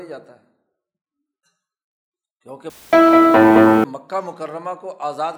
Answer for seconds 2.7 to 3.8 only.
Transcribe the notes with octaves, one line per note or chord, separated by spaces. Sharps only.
E4
E4
A2
A2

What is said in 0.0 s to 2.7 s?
ہی جاتا ہے، کیونکہ